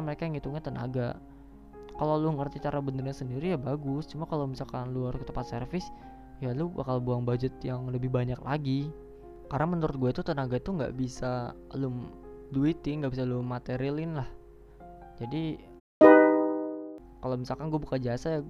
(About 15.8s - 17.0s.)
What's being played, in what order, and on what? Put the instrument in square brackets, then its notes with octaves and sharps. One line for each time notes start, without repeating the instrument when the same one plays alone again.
[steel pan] D#4 G4 B4 D#5